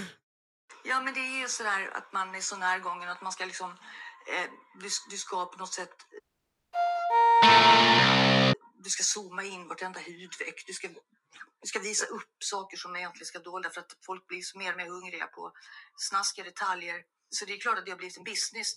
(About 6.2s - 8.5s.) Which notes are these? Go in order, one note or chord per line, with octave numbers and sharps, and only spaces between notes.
F5
A#4
A#2 A3
C2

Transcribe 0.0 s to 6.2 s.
Ja, men det är ju sådär att man är så närgången att man ska liksom, eh, du, du ska på något sätt,